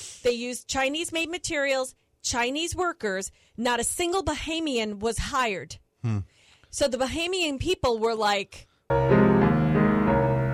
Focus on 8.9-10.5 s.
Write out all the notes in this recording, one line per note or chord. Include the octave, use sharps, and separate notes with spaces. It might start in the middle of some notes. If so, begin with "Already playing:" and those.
Already playing: C2 A#4 C#5
C3 F3 G#3
D#2
D#3 G#3
C2 A#4 C#5